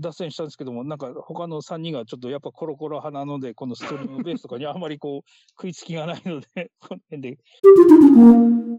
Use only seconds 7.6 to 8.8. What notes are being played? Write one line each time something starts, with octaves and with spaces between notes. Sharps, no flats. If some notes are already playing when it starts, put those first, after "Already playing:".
G4
F4
D#4
C#4
A#3